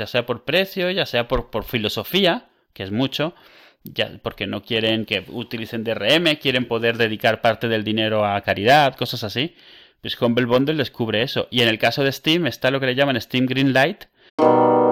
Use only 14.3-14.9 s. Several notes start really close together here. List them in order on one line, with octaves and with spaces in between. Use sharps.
D#3 B2 G3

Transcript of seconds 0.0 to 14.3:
ya sea por precio, ya sea por, filosofía, que es mucho, ya, porque no quieren que utilicen DRM, quieren poder dedicar parte del dinero a caridad, cosas así. Pues Humble Bundle les cubre eso. Y en el caso de Steam está lo que le llaman Steam Greenlight,